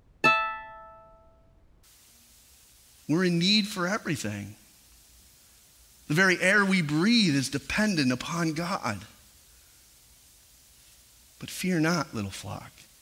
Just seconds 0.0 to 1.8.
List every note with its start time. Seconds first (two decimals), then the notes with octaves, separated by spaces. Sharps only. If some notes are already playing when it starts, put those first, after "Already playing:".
0.24 E5 A5